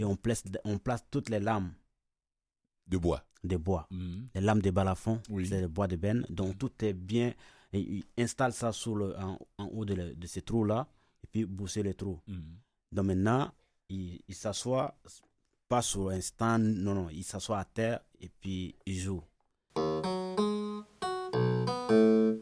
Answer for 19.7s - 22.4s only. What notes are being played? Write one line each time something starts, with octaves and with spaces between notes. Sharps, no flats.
D#2
F#3
G#3
F#4
B1
B3
A2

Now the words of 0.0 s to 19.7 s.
et on place, on place toutes les lames De bois. de bois. Mm. Les lames de balafon, Oui. c'est le bois de benne. Donc tout est bien. Et ils installent ça sur le, en, en haut de, de ce trou-là et puis bousser le trou. Mm. Donc maintenant, il, il s'assoit pas sur un stand, non, non, il s'assoit à terre et puis il joue.